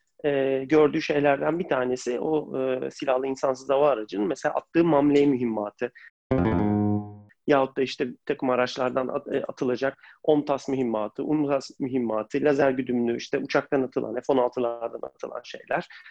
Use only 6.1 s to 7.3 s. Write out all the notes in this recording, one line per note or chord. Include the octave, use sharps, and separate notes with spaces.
C3
F2
A2
F2
G#2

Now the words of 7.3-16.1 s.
yahut da işte bir takım araçlardan at, e, atılacak OMTAS mühimmatı, UMTAS mühimmatı, lazer güdümlü işte uçaktan atılan, F-16'lardan atılan şeyler,